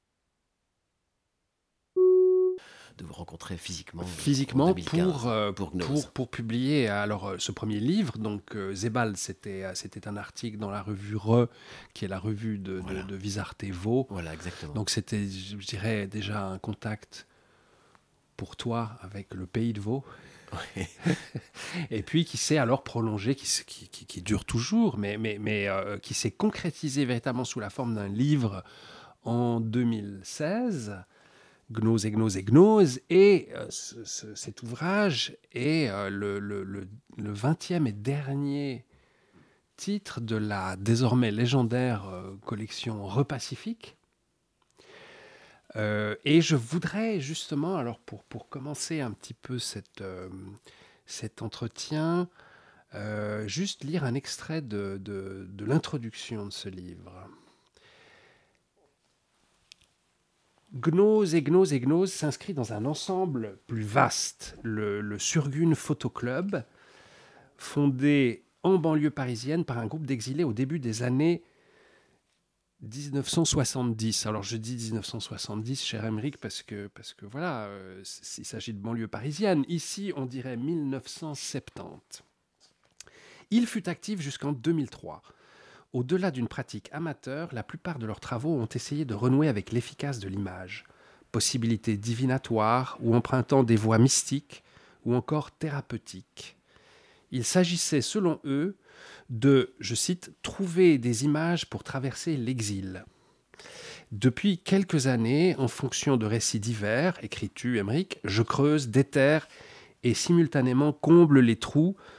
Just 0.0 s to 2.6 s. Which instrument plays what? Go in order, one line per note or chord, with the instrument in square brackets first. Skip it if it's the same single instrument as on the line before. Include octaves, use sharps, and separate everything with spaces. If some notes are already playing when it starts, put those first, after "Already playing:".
[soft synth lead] F#4